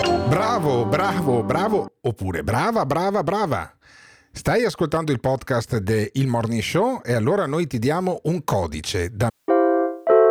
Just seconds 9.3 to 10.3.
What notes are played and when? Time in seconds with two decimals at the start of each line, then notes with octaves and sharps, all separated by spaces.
9.48 E4 G4 C5 F5
10.07 F#4 A4 C5 E5